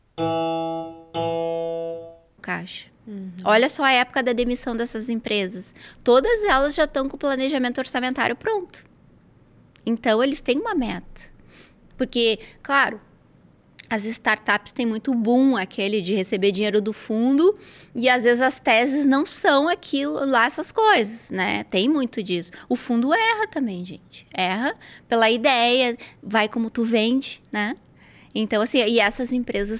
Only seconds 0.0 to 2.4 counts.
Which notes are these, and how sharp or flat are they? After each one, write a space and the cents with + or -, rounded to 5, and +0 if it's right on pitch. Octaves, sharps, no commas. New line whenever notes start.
E3 -10
E3 +10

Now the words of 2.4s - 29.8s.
caixa. Uhum. Olha só a época da demissão dessas empresas. Todas elas já estão com o planejamento orçamentário pronto. Então, eles têm uma meta. Porque, claro, as startups têm muito boom, aquele de receber dinheiro do fundo, e às vezes as teses não são aquilo lá, essas coisas, né? Tem muito disso. O fundo erra também, gente. Erra pela ideia, vai como tu vende, né? Então, assim, e essas empresas